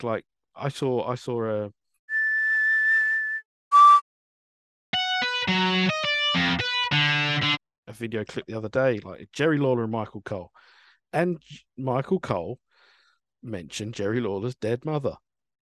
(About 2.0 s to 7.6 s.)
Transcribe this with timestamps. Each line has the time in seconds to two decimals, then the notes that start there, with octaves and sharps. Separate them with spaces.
2.10 A6
3.73 D6
4.94 F#5
5.22 B4
5.48 F#3
5.90 D#5
6.05 D5
6.35 F2
6.60 B4
6.92 D3
7.43 D3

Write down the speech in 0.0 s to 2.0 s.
Like, I saw, I saw a